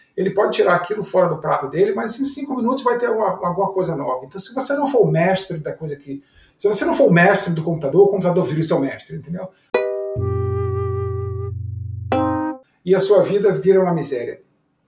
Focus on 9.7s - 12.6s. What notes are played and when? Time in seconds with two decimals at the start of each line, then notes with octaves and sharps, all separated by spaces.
9.74 G4 B4 D#5
10.16 F#2 A#2 G4
12.12 C4 D#4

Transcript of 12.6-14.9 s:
E a sua vida vira uma miséria.